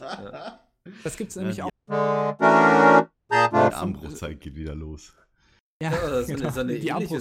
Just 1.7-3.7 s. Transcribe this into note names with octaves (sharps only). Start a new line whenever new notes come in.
D3 G#3
E3 A3 C#4 D4 F#4 A#4
A#2 G#4 A5 A#5 E6 G6
G#2 C3 A3 D4 F4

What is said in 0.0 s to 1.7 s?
Ja. Das gibt es Ja, nämlich die auch.